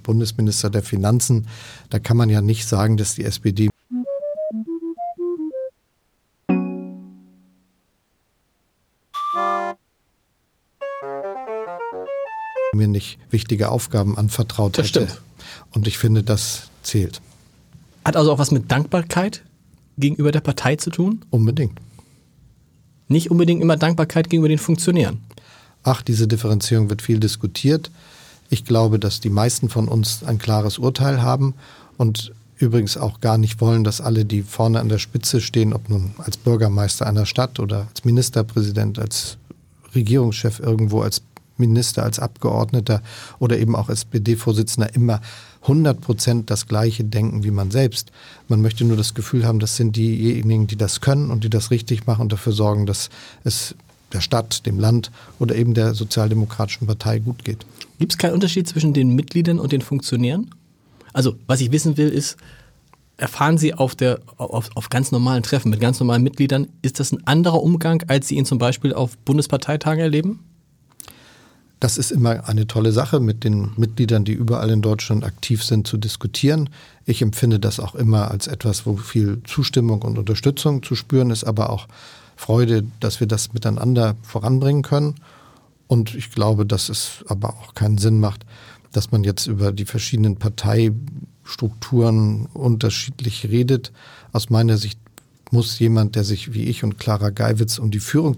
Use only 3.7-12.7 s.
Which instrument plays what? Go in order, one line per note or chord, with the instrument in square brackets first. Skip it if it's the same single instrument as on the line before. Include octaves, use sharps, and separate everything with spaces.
[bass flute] B3
C#5
D5
D#5
A3
E4
E4
F5
F4
D#4
C5
[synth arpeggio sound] F#3 B3 C#4 D#7
[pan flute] D6
[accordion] G3 F4
[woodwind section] C#5
C#3
G3
C4
A3
F3
A#4
F#2
C#5
A5
C5